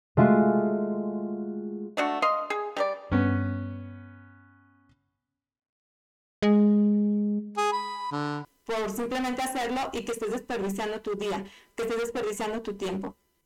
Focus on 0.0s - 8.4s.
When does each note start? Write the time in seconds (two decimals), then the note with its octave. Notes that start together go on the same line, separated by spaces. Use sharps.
0.17 G#3 A3 F4 F#4
1.97 A3 D4 F#4
2.22 D#5 F5 C6
2.50 G#4
2.76 G3 A#4 D5
3.12 G2 B3 C#4
6.42 G#3
7.57 G#4
7.72 B5
8.11 D3